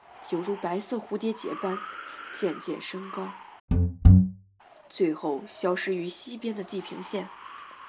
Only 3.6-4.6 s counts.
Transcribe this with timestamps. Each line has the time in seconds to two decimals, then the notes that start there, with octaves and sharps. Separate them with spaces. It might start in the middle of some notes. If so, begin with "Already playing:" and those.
3.71 F2
4.05 F#2